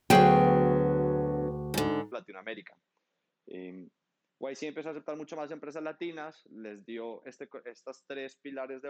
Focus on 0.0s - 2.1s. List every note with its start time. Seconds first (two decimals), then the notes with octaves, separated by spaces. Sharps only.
0.10 D2 D3 F#3 B3 G#4 G5
1.74 G#2 D3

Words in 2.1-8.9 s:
de Latinoamérica. Eh, YC empezó a aceptar mucho más empresas latinas, les dio este, estas tres pilares de